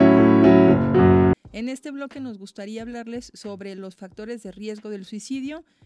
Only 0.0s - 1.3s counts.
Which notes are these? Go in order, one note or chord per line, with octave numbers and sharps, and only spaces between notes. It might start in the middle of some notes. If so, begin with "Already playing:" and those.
Already playing: A2 F#3 C#4 E4
A2
F#3 C#4 E4
F#1
F#2 F#3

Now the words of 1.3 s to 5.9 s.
En este bloque nos gustaría hablarles sobre los factores de riesgo del suicidio,